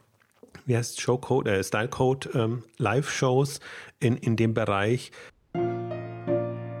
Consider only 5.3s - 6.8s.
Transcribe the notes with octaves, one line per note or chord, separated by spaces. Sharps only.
A#2 F3 F5
D#5
A#2 F3 D5